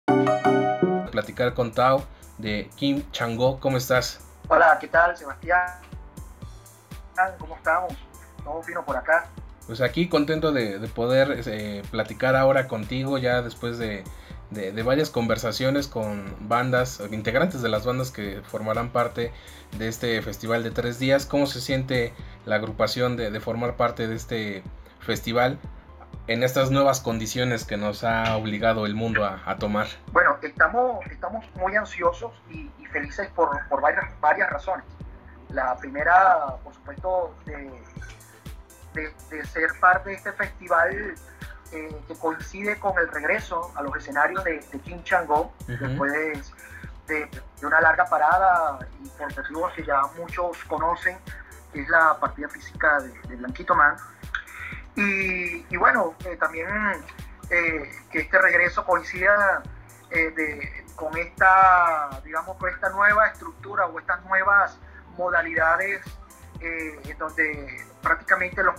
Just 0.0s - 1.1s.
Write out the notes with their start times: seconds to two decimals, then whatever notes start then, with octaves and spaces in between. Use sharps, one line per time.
0.08 C3 G3 D4 G4 F#5
0.27 D#5
0.45 C3 G3 D4 G4 F#5
0.82 F#3